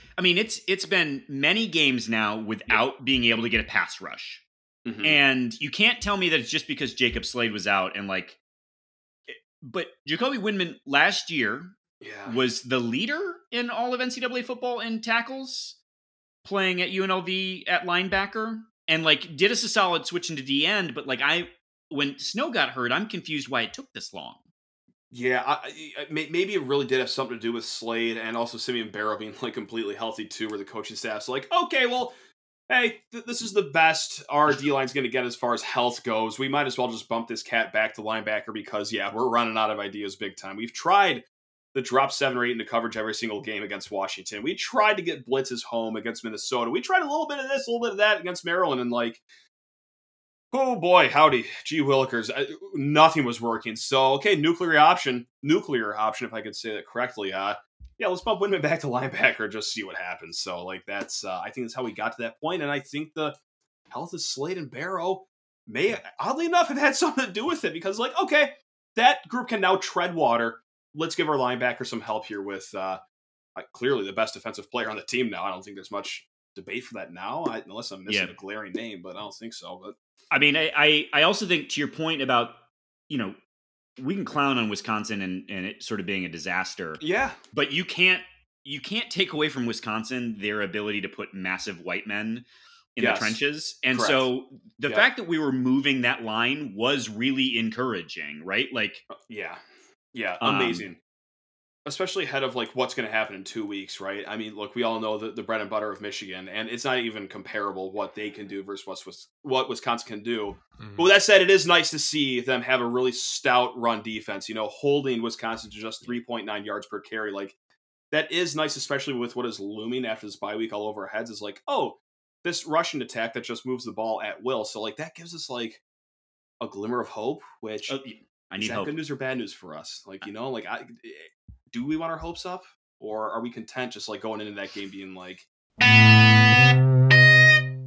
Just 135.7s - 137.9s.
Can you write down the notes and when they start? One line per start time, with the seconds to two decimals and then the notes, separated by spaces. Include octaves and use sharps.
135.81 A2 B3
136.56 C3
137.11 D#5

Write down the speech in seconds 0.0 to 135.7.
I mean, it's it's been many games now without being able to get a pass rush. Mhm. And you can't tell me that it's just because Jacob Slade was out and like but Jacoby Windmon last year yeah. was the leader in all of NCAA football in tackles, playing at UNLV at linebacker, and like did us a solid switching to D end. But like I, when Snow got hurt, I'm confused why it took this long. Yeah, I, I, maybe it really did have something to do with Slade and also Simeon Barrow being like completely healthy too, where the coaching staff's like, okay, well, hey, th- this is the best our D line's going to get as far as health goes. We might as well just bump this cat back to linebacker because yeah, we're running out of ideas big time. We've tried the drop seven or eight into coverage every single game against Washington. We tried to get blitzes home against Minnesota. We tried a little bit of this, a little bit of that against Maryland, and like Oh boy, howdy, gee willikers, uh, nothing was working. So okay, nuclear option, nuclear option, if I could say that correctly. Uh, yeah, let's bump Windmon back to linebacker, just see what happens. So like that's, uh, I think that's how we got to that point, and I think the health of Slade and Barrow may, oddly enough, have had something to do with it because like okay, that group can now tread water. Let's give our linebacker some help here with uh, uh, clearly the best defensive player on the team now. I don't think there's much debate for that now, I, unless I'm missing Yeah. a glaring name, but I don't think so. But I mean, I, I I also think to your point about you know we can clown on Wisconsin and and it sort of being a disaster, yeah, but you can't you can't take away from Wisconsin their ability to put massive white men in Yes. the trenches. And Correct. so the Yeah. fact that we were moving that line was really encouraging, right? Like Yeah. Yeah. Um, Amazing. Especially ahead of like what's going to happen in two weeks, right? I mean, look, we all know the, the bread and butter of Michigan, and it's not even comparable what they can do versus what's, what Wisconsin can do. But with that said, it is nice to see them have a really stout run defense, you know, holding Wisconsin to just 3.9 yards per carry. Like, that is nice, especially with what is looming after this bye week all over our heads. Is like, oh, this Russian attack that just moves the ball at will. So, like, that gives us like a glimmer of hope, which uh, I is need that help. good news or bad news for us? Like, you know, like, I do we want our hopes up, or are we content just like going into that game being like,